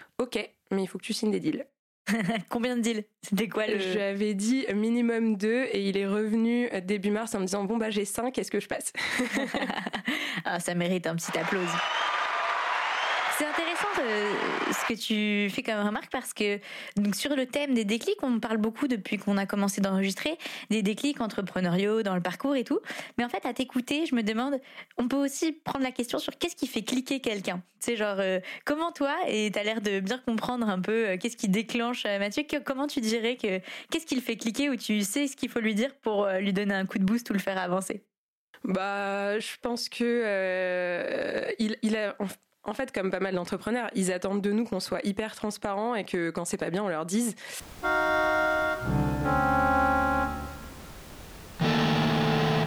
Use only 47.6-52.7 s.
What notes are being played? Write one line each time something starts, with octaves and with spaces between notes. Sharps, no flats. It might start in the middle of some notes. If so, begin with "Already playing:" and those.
D#4 F#4 F5
C2 D3
D2 C4 C#4
D#3 A3 A#3 A4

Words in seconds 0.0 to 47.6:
OK, mais il faut que tu signes des deals. Combien de deals? C'était quoi le... Je lui avais dit minimum deux et il est revenu début mars en me disant bon bah j'ai cinq, est-ce que je passe? Ah, Ça mérite un petit applaudissement. C'est intéressant euh, ce que tu fais comme remarque parce que donc sur le thème des déclics, on parle beaucoup depuis qu'on a commencé d'enregistrer des déclics entrepreneuriaux dans le parcours et tout. Mais en fait, à t'écouter, je me demande, on peut aussi prendre la question sur qu'est-ce qui fait cliquer quelqu'un? C'est genre euh, comment toi et t'as l'air de bien comprendre un peu euh, qu'est-ce qui déclenche Mathieu. comment tu dirais que qu'est-ce qui le fait cliquer ou tu sais ce qu'il faut lui dire pour lui donner un coup de boost ou le faire avancer? Bah, je pense que il, il a en fait, comme pas mal d'entrepreneurs, ils attendent de nous qu'on soit hyper transparent et que quand c'est pas bien, on leur dise.